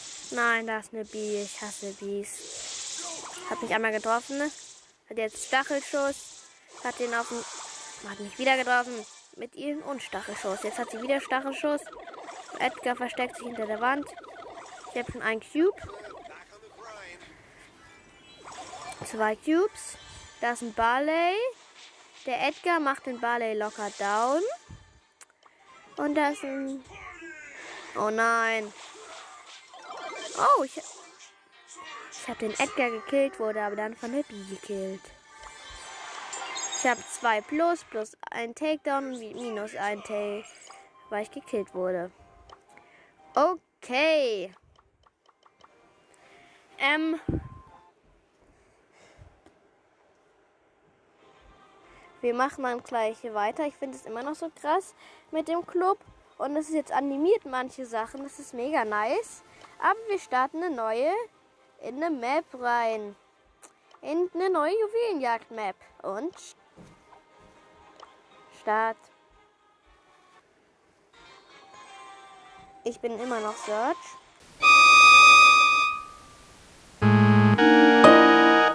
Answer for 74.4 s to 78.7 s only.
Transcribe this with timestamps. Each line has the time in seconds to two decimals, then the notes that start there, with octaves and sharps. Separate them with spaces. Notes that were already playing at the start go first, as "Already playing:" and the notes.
74.63 D6 D#6
77.02 A2 G#3
77.58 A#3 D4 D#4 A#4 F#5 G#5
78.04 E4 D#5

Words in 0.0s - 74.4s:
Nein, da ist eine Bee. Ich hasse Bees. Hat mich einmal getroffen. Hat jetzt Stachelschuss. Hat den auf dem. Hat mich wieder getroffen. Mit ihm und Stachelschuss. Jetzt hat sie wieder Stachelschuss. Edgar versteckt sich hinter der Wand. Ich habe schon einen Cube. Zwei Cubes. Da ist ein Barley. Der Edgar macht den Barley locker down. Und da ist ein. Oh nein. Oh, ich, ich habe den Edgar gekillt, wurde aber dann von der Bee gekillt. Ich habe 2 plus, plus ein Takedown, minus ein Take, weil ich gekillt wurde. Okay. Ähm. Wir machen dann gleich weiter. Ich finde es immer noch so krass mit dem Club. Und es ist jetzt animiert, manche Sachen. Das ist mega nice. Aber wir starten eine neue in eine Map rein. In eine neue Juwelenjagd-Map. Und Start. Ich bin immer noch Search.